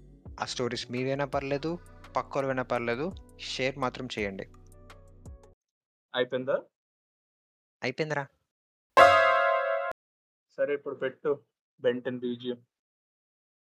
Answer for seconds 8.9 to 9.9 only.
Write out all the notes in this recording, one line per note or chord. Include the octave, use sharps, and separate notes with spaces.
C5 C#5 E5 F5 D#6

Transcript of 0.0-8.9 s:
ఆ స్టోరీస్ మీవైనా పర్లేదు పక్కలైనా పర్లేదు షేర్ మాత్రం చేయండి. అయిపోయిందా? అయిపోయిందిరా.